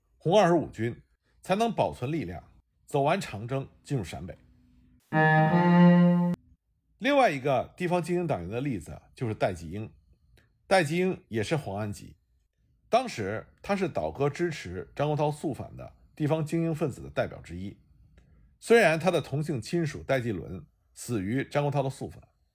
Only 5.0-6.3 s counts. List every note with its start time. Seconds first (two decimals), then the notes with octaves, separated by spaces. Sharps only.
5.13 D#3
5.49 F3